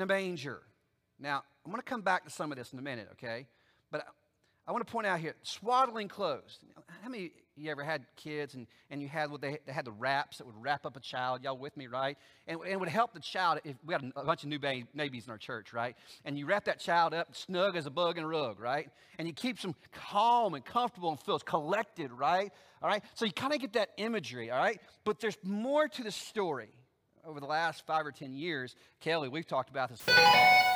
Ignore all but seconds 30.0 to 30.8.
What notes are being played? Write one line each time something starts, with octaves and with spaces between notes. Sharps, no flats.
B4
G#5
B5
F#5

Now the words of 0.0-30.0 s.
a manger. Now, I'm going to come back to some of this in a minute, okay? But I want to point out here swaddling clothes. How many you ever had kids and, and you had what they, they had the wraps that would wrap up a child? Y'all with me, right? And, and it would help the child if we had a bunch of new babies in our church, right? And you wrap that child up snug as a bug in a rug, right? And you keep them calm and comfortable and feels collected, right? All right. So you kind of get that imagery, all right? But there's more to the story over the last five or 10 years, Kelly, we've talked about this.